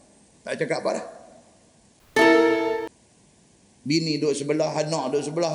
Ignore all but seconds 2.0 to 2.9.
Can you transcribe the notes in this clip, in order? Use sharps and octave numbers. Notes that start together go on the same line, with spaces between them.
E4 A4 A#4